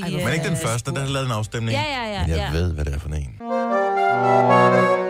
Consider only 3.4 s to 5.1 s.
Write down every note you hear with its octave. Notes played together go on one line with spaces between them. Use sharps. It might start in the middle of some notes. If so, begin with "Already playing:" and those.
Already playing: A#3
C5
G3 D5
F5
B2
E5
F#3 C#5
C5
C#5
F#3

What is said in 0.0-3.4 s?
Men ikke den første, der har lavet en afstemning. Ja, ja, ja, Men jeg ja. ved, hvad det er for en.